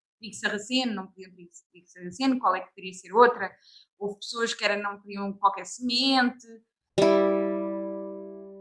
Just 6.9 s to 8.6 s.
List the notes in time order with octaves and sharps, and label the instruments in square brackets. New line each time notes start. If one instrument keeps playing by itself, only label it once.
[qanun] G3 E4